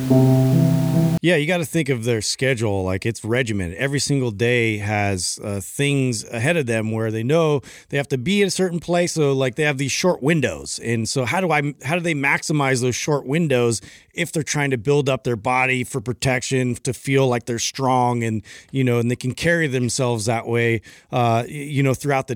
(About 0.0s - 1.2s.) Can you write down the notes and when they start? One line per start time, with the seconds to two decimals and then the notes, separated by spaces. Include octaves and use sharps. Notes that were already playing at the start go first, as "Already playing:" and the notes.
Already playing: C3
0.10 C3
0.52 E3
0.93 E3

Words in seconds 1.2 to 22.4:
Yeah, you got to think of their schedule like it's regimented. Every single day has uh, things ahead of them where they know they have to be in a certain place. So like they have these short windows, and so how do I how do they maximize those short windows if they're trying to build up their body for protection to feel like they're strong and you know and they can carry themselves that way, uh, you know, throughout the